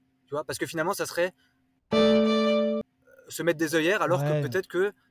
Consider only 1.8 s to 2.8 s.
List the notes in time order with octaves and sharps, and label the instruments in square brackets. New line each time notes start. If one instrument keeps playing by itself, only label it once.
[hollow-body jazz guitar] A3 [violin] D5
[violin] D5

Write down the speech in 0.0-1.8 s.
tu vois, parce que finalement ça serait